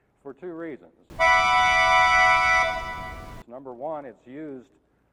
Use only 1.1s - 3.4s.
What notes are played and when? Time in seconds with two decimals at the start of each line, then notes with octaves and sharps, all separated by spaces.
1.20 E5 F#5 B5 D6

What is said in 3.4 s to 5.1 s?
Number one, it's used